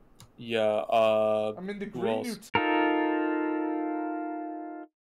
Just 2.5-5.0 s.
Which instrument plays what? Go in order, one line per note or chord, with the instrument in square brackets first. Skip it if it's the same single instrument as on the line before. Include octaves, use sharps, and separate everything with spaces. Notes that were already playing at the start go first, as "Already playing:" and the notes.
[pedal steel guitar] D#4 F4 A4 A#4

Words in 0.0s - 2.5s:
yeah. Uh, I mean, the Who Green else?